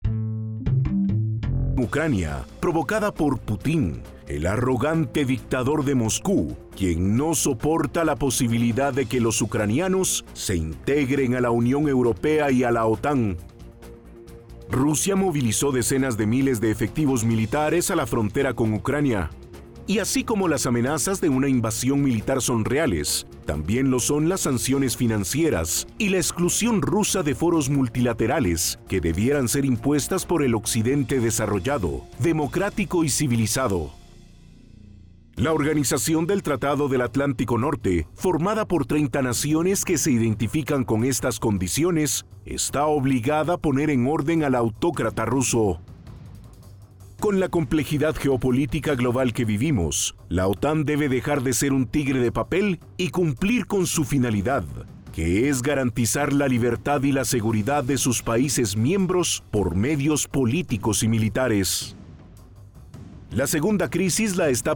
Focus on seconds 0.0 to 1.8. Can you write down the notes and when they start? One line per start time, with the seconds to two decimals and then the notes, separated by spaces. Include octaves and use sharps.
0.05 A2
0.66 A2 C3
0.85 G3 D#4
1.09 A2
1.43 F1 A#1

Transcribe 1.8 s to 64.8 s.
Ucrania, provocada por Putin, el arrogante dictador de Moscú, quien no soporta la posibilidad de que los ucranianos se integren a la Unión Europea y a la OTAN. Rusia movilizó decenas de miles de efectivos militares a la frontera con Ucrania. Y así como las amenazas de una invasión militar son reales, también lo son las sanciones financieras y la exclusión rusa de foros multilaterales que debieran ser impuestas por el Occidente desarrollado, democrático y civilizado. La Organización del Tratado del Atlántico Norte, formada por 30 naciones que se identifican con estas condiciones, está obligada a poner en orden al autócrata ruso. Con la complejidad geopolítica global que vivimos, la OTAN debe dejar de ser un tigre de papel y cumplir con su finalidad, que es garantizar la libertad y la seguridad de sus países miembros por medios políticos y militares. La segunda crisis la está